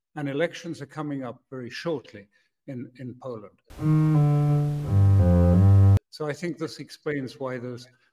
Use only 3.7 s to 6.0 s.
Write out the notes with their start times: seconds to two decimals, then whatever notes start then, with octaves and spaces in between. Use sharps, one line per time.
3.80 D#3
4.14 D3
4.84 G2
5.19 F2
5.53 G2